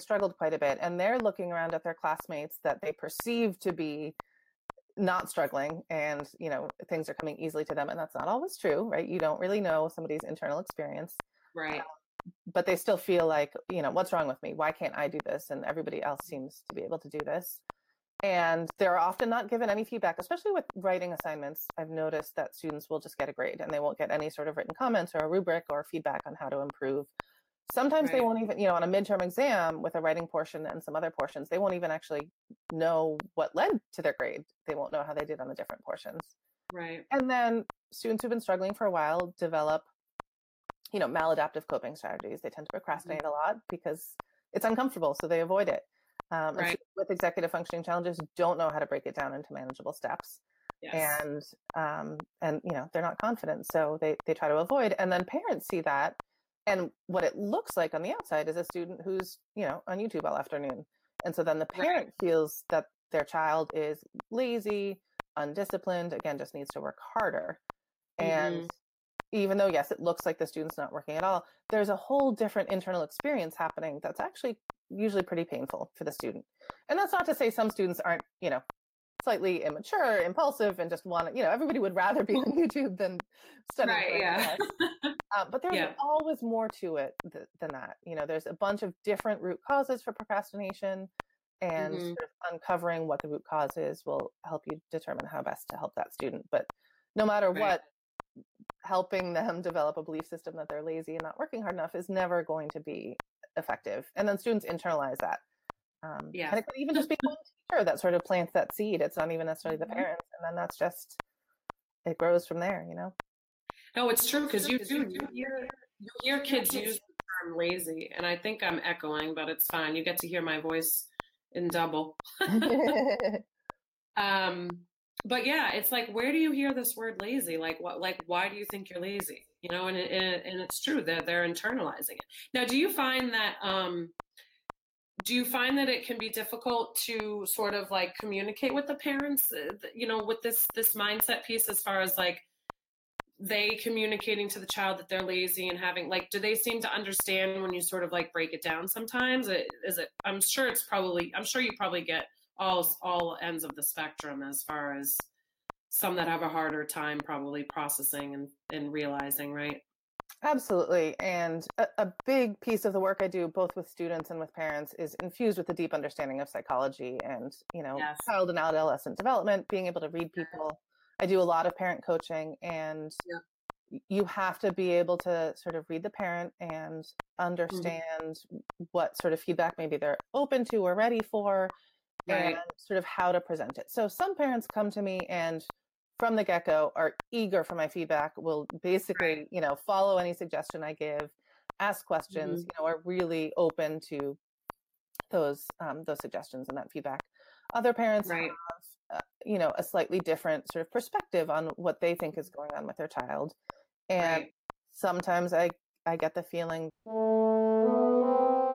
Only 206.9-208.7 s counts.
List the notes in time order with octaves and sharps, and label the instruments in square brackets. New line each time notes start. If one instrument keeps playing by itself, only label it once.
[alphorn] A3
B3
C4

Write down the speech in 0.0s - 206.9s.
struggled quite a bit and they're looking around at their classmates that they perceive to be not struggling and you know things are coming easily to them and that's not always true right? You don't really know somebody's internal experience. Right. Um, but they still feel like you know what's wrong with me? Why can't i do this? And everybody else seems to be able to do this. And they're often not given any feedback especially with writing assignments. I've noticed that students will just get a grade and they won't get any sort of written comments or a rubric or feedback on how to improve Sometimes right. they won't even, you know, on a midterm exam with a writing portion and some other portions, they won't even actually know what led to their grade. They won't know how they did on the different portions. Right. And then students who've been struggling for a while develop, you know, maladaptive coping strategies. They tend to procrastinate mm-hmm. a lot because it's uncomfortable, so they avoid it. Um, right. With executive functioning challenges, don't know how to break it down into manageable steps. Yes. And um, and you know they're not confident, so they they try to avoid. And then parents see that and what it looks like on the outside is a student who's you know on youtube all afternoon and so then the parent right. feels that their child is lazy undisciplined again just needs to work harder and mm-hmm. even though yes it looks like the student's not working at all there's a whole different internal experience happening that's actually usually pretty painful for the student and that's not to say some students aren't you know slightly immature, impulsive, and just want to, you know, everybody would rather be on YouTube than studying. Right, yeah. uh, but there's yeah. always more to it th- than that. You know, there's a bunch of different root causes for procrastination, and mm-hmm. sort of uncovering what the root cause is will help you determine how best to help that student. But no matter right. what, helping them develop a belief system that they're lazy and not working hard enough is never going to be effective. And then students internalize that. Um, yeah. And it could even just be one teacher that sort of plants that seed. It's not even necessarily the mm-hmm. parents. And then that's just, it grows from there, you know? No, it's true because you do, you hear, you hear kids use the term lazy. And I think I'm echoing, but it's fine. You get to hear my voice in double. um, but yeah, it's like, where do you hear this word lazy? Like, what, like, why do you think you're lazy? You know, and, and, and it's true that they're, they're internalizing it. Now, do you find that, um, do you find that it can be difficult to sort of like communicate with the parents uh, you know with this this mindset piece as far as like they communicating to the child that they're lazy and having like do they seem to understand when you sort of like break it down sometimes? Is it i'm sure it's probably i'm sure you probably get all all ends of the spectrum as far as some that have a harder time probably processing and and realizing right Absolutely. And a, a, big piece of the work I do, both with students and with parents, is infused with a deep understanding of psychology and, you know, yes. child and adolescent development, being able to read people. I do a lot of parent coaching, and yeah. you have to be able to sort of read the parent and mm-hmm. understand mm-hmm. what sort of feedback maybe they're open to or ready for, right. and sort of how to present it. So some parents come to me and from the get-go are eager for my feedback will basically you know follow any suggestion i give ask questions mm-hmm. you know are really open to those um, those suggestions and that feedback other parents right. have uh, you know a slightly different sort of perspective on what they think is going on with their child and right. sometimes i i get the feeling